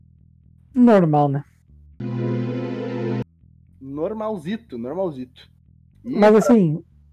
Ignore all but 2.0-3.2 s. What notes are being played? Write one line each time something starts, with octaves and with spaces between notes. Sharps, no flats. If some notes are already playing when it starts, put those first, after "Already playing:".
Already playing: B2 G#3 C4 F4 B4
A4
A#4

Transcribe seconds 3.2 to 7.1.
Normalzito, normalzito. E, mas assim,